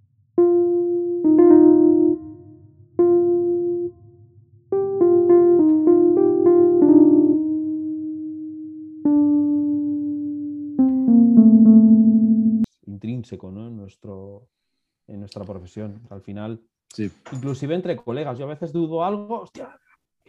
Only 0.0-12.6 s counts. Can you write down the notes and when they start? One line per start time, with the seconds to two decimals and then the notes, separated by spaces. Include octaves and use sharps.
0.38 F4
1.25 D#4
1.38 F4
1.51 D#4
2.99 F4
4.72 G4
5.01 F4
5.30 F4
5.59 D#4
5.87 F4
6.17 G4
6.46 F4
6.82 D4
6.88 D#4
9.05 D4
10.79 C4
11.08 A#3
11.37 A3
11.65 A3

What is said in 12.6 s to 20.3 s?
intrínseco ¿no? en, nuestro, en nuestra profesión. Al final, Sí. inclusive entre colegas, yo a veces dudo algo, hostia,